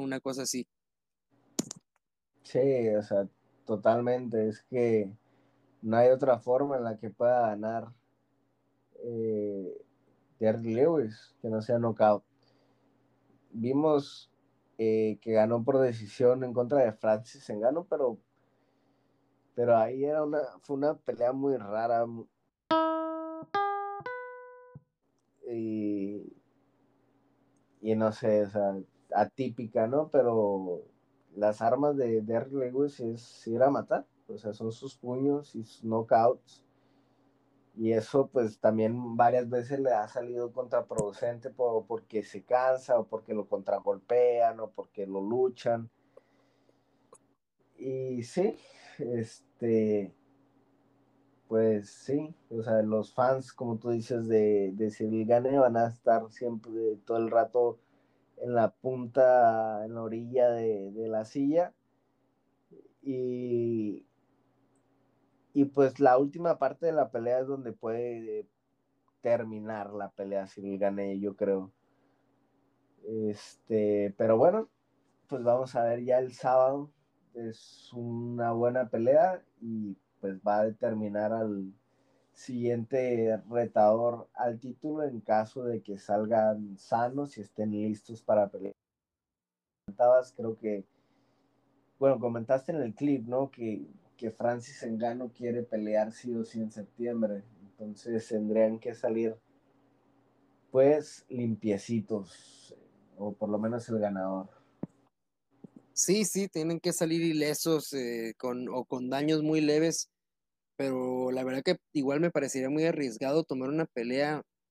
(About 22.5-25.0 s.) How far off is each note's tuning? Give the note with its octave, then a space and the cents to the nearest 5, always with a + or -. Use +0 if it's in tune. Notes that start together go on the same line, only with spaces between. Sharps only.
E4 -45
G4 +45
B4 +10